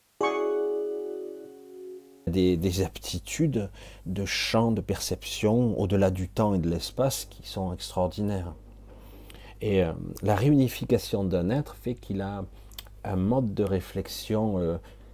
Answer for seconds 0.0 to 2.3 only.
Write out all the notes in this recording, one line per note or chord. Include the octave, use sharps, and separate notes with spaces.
C#3 E4 F#4 G#4 D5 F#5 C#6